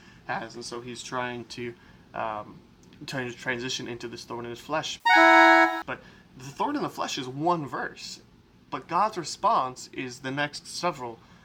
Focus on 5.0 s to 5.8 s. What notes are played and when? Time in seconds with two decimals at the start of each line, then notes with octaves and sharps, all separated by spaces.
5.06 A#5
5.09 F#5
5.13 G#5
5.16 E4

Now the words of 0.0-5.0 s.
and so he's trying to um, trying to transition into this thorn in his flesh.